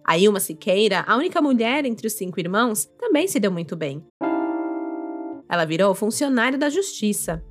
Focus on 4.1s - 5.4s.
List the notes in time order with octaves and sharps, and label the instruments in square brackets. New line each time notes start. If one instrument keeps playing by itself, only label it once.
[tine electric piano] C#4 D#4 E4 G4 F5 A5